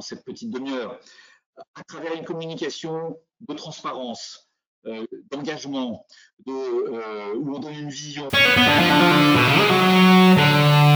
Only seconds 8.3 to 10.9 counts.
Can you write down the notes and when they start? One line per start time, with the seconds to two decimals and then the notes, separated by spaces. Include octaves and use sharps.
8.34 C#4
8.45 B3
8.57 B3
8.67 D3
8.79 F3
8.90 D3
9.00 F3
9.11 D3
9.35 B2
9.47 C#3
9.58 G#3
9.69 F#3
10.37 D3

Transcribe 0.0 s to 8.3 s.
cette petite demi-heure, à travers une communication de transparence, euh, d'engagement, de, euh, où on donne une vision,